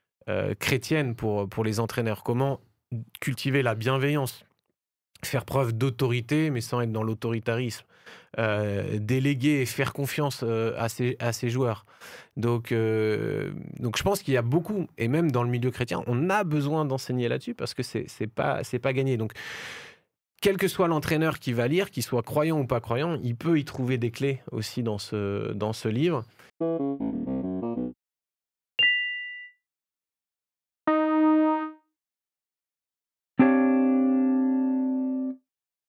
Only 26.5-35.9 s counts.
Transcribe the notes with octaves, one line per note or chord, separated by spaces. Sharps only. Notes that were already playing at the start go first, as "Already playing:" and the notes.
E3
C#3
A1
D#1
C2
F#2
A#2
B1
B6 F7
D#4
C4 D4 G4 C#5 F5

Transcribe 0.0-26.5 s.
euh, chrétienne pour, pour les entraîneurs. Comment cultiver la bienveillance faire preuve d'autorité, mais sans être dans l'autoritarisme. Euh, déléguer et faire confiance euh, à, ses, à ses joueurs. Donc, euh, donc je pense qu'il y a beaucoup, et même dans le milieu chrétien, on a besoin d'enseigner là-dessus parce que c'est pas, pas gagné. Donc, quel que soit l'entraîneur qui va lire, qu'il soit croyant ou pas croyant, il peut y trouver des clés aussi dans ce, dans ce livre.